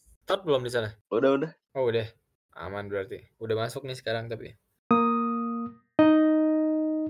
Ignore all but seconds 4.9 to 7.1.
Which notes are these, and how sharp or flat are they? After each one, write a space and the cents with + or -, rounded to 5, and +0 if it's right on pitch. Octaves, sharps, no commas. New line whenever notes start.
A#3 +0 D#6 +0
D#4 +0 D#5 +0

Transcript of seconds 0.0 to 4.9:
start belum di sana? udah udah Oh, udah. Aman berarti. Udah masuk nih sekarang tapi.